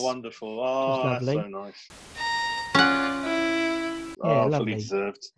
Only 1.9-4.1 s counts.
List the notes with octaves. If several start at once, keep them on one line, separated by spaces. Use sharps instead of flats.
A#5
C#4 F4 D5 F#5
E4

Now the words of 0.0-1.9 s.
wonderful. Oh, that's so nice.